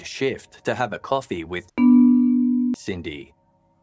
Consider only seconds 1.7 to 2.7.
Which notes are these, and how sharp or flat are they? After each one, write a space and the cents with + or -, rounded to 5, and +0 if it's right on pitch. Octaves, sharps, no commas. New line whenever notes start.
B3 -5 D4 +0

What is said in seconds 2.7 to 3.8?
Cindy.